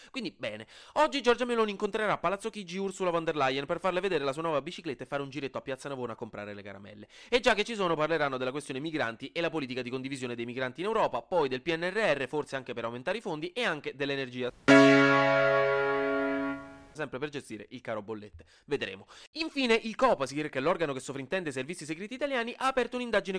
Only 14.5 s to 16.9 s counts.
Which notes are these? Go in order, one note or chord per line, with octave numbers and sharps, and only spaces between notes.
C#3 C#4 C#5 E5